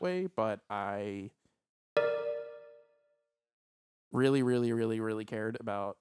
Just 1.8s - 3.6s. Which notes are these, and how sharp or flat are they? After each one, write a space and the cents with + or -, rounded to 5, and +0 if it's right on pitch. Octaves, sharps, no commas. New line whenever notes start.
A#4 +0 D5 +0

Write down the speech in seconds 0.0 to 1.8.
way. But I